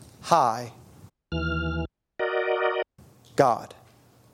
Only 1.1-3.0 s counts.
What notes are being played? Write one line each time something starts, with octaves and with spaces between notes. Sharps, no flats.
D#2 E3 F6
F#4 A#4 D5 D#5